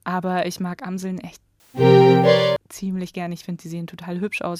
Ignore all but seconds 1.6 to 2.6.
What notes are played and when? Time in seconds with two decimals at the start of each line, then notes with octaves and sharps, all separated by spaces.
1.78 C3 F3 C4 G4 A#4 G5
2.24 A#4 B4 C#5 D5 C6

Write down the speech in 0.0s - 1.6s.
Aber ich mag Amseln echt